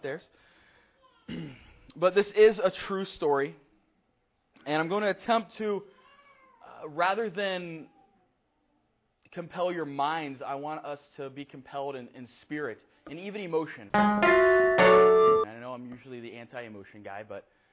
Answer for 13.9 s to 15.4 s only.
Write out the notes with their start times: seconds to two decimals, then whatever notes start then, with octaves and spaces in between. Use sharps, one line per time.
13.94 G#3
14.23 F4 F#4 E5 A6 B6
14.78 F#3 D4 A4 C#5 D6